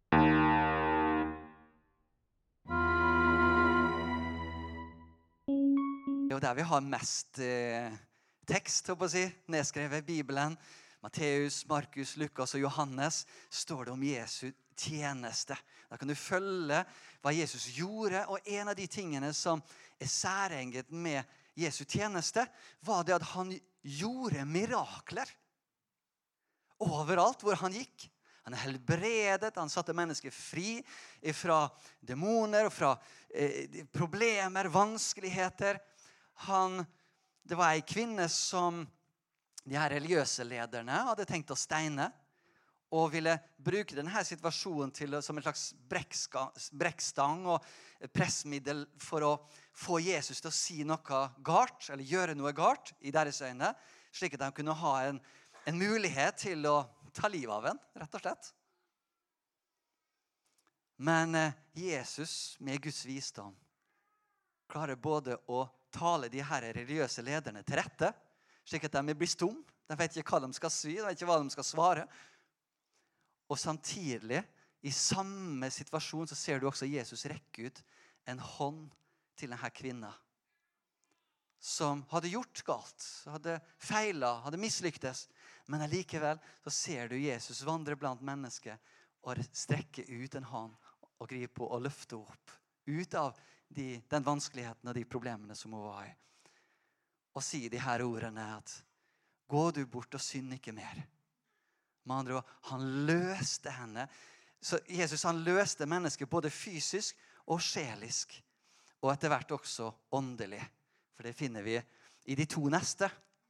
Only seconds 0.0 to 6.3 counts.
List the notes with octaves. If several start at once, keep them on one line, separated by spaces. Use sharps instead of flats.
D#2
E2 F4 B5
C#4
C#6
C#4